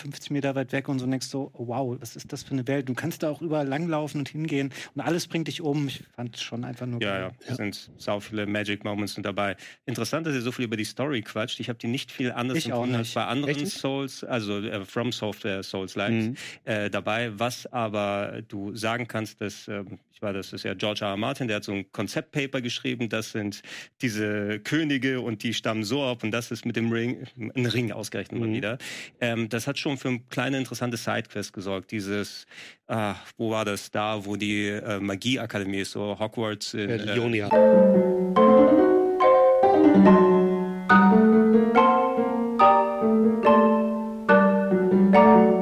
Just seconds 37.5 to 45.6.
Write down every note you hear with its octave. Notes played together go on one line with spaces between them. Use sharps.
A3 C5 D#5 A5
G3
F#3
A3 C5 F#5 C6
C4
D4
D#4
F#4
C5 D#5 F#5 C6
G4
D#4
D4
G3
F#3 D#5 A5 C6
G3 F#5 A#5 D#6 F#6
A3
A3
A#3
C4 A#4 F#5 A5 C6
A#3
G4 D5 G5 A#5 D#6
A3
A#3
A3 G4 D5 A5 C6
G3 A#4 D5 A5 D6 F#6
F#3
G3
A3 D5 F#5 A#5 D6
A3
F#3